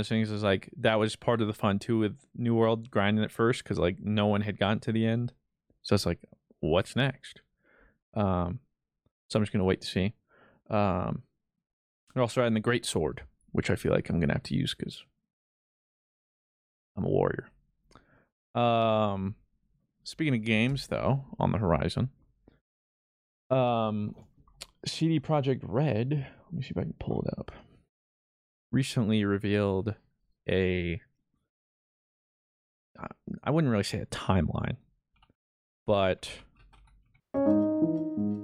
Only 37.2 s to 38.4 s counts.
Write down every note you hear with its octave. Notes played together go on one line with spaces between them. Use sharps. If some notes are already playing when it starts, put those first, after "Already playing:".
C#4
G#2 D#4
E3
G#2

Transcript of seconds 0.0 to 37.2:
of those things is like that was part of the fun too with New World grinding at first because like no one had gotten to the end, so it's like what's next. Um, so I'm just gonna wait to see. Um, they're also adding the Great Sword, which I feel like I'm gonna have to use because I'm a warrior. Um, speaking of games though, on the horizon, um, CD Projekt Red. Let me see if I can pull it up recently revealed a. I wouldn't really say a timeline, but